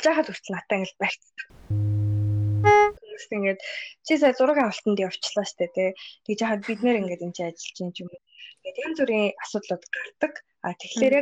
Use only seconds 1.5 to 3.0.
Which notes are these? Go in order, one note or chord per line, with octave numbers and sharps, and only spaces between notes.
G#2
G#4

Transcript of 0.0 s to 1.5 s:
байхад хүртэл натаа ингэж барьцдаг